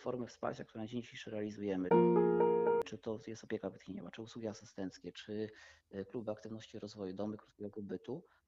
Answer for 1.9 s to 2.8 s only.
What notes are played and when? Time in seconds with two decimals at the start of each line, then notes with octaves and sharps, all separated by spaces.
1.91 F3 A#3 F4 A#4
2.16 G#4
2.40 A#4
2.66 A#4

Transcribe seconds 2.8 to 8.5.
czy to jest opieka wytchnieniowa, czy usługi asystenckie, czy e, kluby aktywności rozwoju, domy krótkiego pobytu,